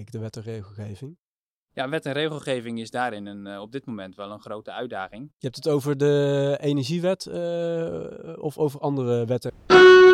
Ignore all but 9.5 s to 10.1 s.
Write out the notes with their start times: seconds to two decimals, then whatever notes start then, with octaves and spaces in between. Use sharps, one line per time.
9.70 F#4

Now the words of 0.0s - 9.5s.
ik, de wet en regelgeving. Ja, wet en regelgeving is daarin een, uh, op dit moment wel een grote uitdaging. Je hebt het over de energiewet uh, of over andere wetten?